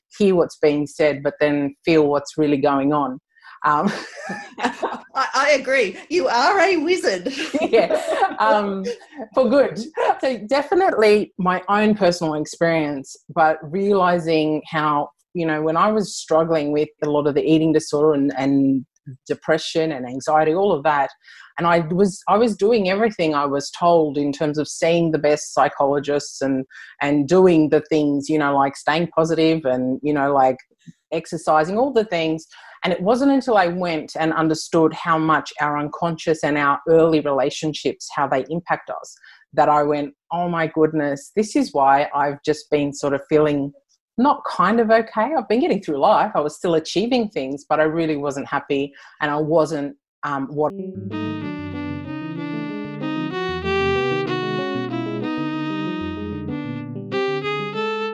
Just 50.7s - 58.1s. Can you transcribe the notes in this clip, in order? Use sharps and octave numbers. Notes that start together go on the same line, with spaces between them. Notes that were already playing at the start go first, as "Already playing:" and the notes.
Already playing: G3
F#3
G#2
A3 D#4
D#3
F#3 D4
F#2
B3 D4
C#3
C#4 D#4
E3
E3 D4
A3
G#3
D3
C4 D#4
F3
F3 F#4
E2
A3 G4
C3
B3
D#3
D#3 F#4
G#3
C#4
B2
E4 F4
G#3
B3 D#4
D3
D3
G3
F3
F2
G#3
D3
B3 D4
A#2
A#2
G3
C4 G4
D3
D3 G#4
G3
G#3 A4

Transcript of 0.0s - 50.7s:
hear what's being said, but then feel what's really going on. Um, I, I, agree. You are a wizard. yeah, um, for good. So definitely my own personal experience, but realizing how you know when I was struggling with a lot of the eating disorder and, and depression and anxiety, all of that. And I was I was doing everything I was told in terms of seeing the best psychologists and and doing the things, you know, like staying positive and you know, like exercising, all the things. And it wasn't until I went and understood how much our unconscious and our early relationships, how they impact us, that I went, oh my goodness, this is why I've just been sort of feeling not kind of okay. I've been getting through life. I was still achieving things, but I really wasn't happy and I wasn't um, what